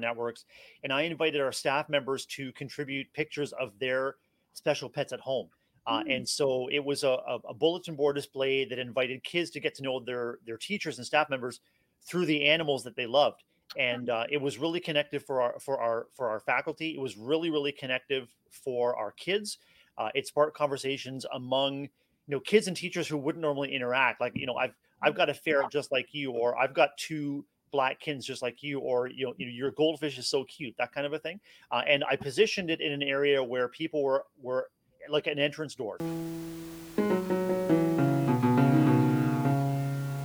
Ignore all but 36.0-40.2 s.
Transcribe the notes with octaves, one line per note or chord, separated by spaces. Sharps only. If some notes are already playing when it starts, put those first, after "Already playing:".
Already playing: E3
G#3
F#3
F#3
F#3
E3
C#3
B2
B2
C#3
D#3
B2
C#3